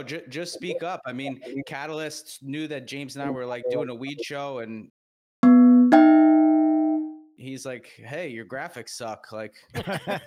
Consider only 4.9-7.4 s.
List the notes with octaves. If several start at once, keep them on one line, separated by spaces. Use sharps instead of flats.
B3
D#4 E5 G5